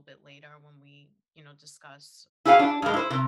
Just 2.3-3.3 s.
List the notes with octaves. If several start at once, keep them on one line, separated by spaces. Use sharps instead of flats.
E4 F#4 G#4 D#5 F5
D4
G2 G#3
E4 C5
C3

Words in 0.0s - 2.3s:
bit later when we, you know, discuss